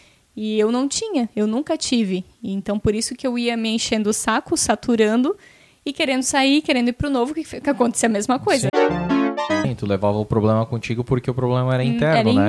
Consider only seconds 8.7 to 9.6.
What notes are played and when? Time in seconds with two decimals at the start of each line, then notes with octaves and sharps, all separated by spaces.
8.73 D4 F#4 G4 A4 A#4 C#5
8.89 D2 F3 A5
9.09 A3 C#4 F4
9.37 D5 A5 A#5 C6
9.49 G2 D#4 D#5 B5 G#6 B6